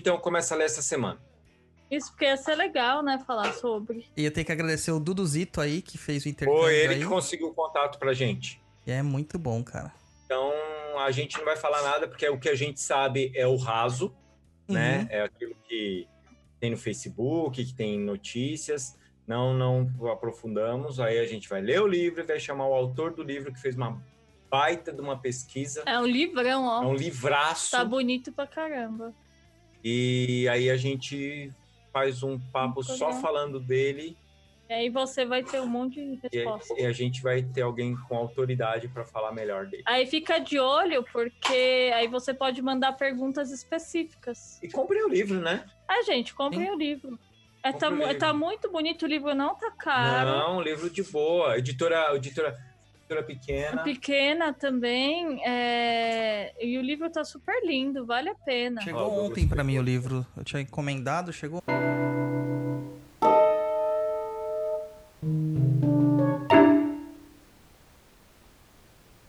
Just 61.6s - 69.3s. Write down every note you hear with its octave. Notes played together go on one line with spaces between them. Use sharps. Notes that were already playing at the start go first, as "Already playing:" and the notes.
C3 D4 E4 B4 A#5 C7
A4 D#5
D#3
C3
D4
D4
C#5
D4 E4 G4 E5 A#5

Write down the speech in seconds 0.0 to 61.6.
então começa a ler essa semana. Isso porque ia ser legal, né, falar sobre. E eu tenho que agradecer o Duduzito aí, que fez o intercâmbio. Foi ele aí. que conseguiu o contato pra gente. E é muito bom, cara. Então a gente não vai falar nada porque o que a gente sabe é o raso, né? Uhum. É aquilo que tem no Facebook, que tem notícias. Não, não aprofundamos. Aí a gente vai ler o livro e vai chamar o autor do livro que fez uma baita de uma pesquisa. É um livrão, ó. É um livraço. Tá bonito pra caramba. E aí a gente faz um papo só programa. falando dele E aí você vai ter um monte de e, respostas. e a gente vai ter alguém com autoridade para falar melhor dele. Aí fica de olho, porque aí você pode mandar perguntas específicas. E comprei o livro, né? Ah, gente, comprem o livro. É, tá, livro. tá muito bonito o livro, não tá caro. Não, livro de boa. Editora, editora, editora pequena. Pequena também. é, E o livro tá super lindo, vale a pena. Chegou ontem pra mim o livro. Eu tinha encomendado, chegou